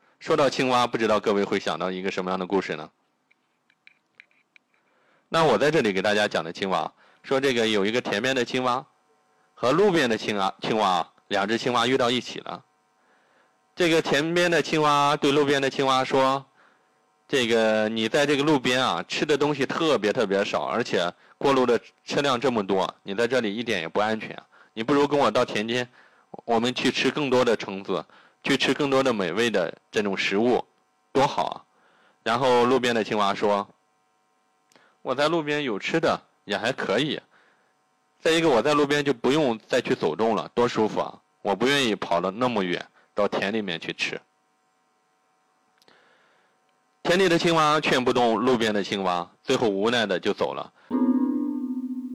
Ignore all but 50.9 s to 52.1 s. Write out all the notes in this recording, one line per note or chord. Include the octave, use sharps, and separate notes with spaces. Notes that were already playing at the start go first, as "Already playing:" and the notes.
B3 C4 D4 E4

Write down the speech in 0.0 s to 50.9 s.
说到青蛙，不知道各位会想到一个什么样的故事呢？那我在这里给大家讲的青蛙，说这个有一个田边的青蛙和路边的青蛙，青蛙两只青蛙遇到一起了。这个田边的青蛙对路边的青蛙说：“这个你在这个路边啊吃的东西特别特别少，而且过路的车辆这么多，你在这里一点也不安全。你不如跟我到田间，我们去吃更多的虫子，去吃更多的美味的这种食物，多好啊！然后路边的青蛙说：“我在路边有吃的也还可以。再一个，我在路边就不用再去走动了，多舒服啊！我不愿意跑的那么远到田里面去吃。”田里的青蛙劝不动路边的青蛙，最后无奈的就走了。